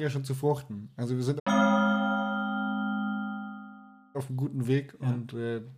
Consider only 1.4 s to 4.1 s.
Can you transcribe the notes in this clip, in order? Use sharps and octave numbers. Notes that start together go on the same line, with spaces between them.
G#3 C4 G5 D#6 F6 G7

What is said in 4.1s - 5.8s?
auf einem guten Weg und äh,